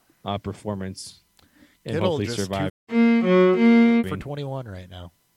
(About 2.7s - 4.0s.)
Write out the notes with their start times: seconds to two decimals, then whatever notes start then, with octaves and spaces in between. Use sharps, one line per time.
2.90 A#3
3.24 F#3
3.57 A#3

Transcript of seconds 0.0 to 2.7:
uh, performance and Kittle hopefully just surviving.